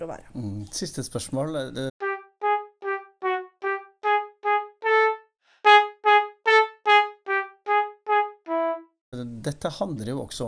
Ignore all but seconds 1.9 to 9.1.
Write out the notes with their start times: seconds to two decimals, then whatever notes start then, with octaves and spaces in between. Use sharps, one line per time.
2.02 G4
2.42 G#4
2.83 G4
3.23 F#4
3.63 G4
4.04 G#4
4.45 G#4
4.84 A4
5.65 G#4
6.06 G#4
6.46 A4
6.86 G#4
7.28 G4
7.68 G#4
8.08 G#4
8.48 E4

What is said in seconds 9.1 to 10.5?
Dette handler jo også